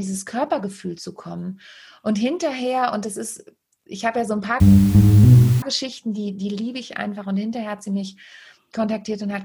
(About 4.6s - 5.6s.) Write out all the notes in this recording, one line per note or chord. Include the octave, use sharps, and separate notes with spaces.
G2
G#2
B2